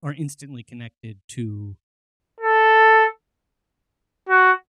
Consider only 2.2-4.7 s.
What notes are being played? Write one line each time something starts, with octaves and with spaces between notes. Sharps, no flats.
A4
F#4